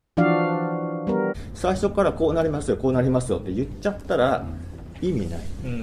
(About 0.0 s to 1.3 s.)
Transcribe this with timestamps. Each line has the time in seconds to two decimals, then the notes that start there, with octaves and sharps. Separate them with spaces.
0.17 E3 F3 D4 F#4 D5 F5
1.07 G3 B3 A#4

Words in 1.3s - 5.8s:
最初からこうなりますよこうなりますよって言っちゃったら意味ない、うん。